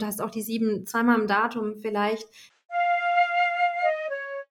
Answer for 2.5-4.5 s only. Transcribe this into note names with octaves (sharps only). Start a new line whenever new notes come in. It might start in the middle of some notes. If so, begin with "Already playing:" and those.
F5
D#5
C#5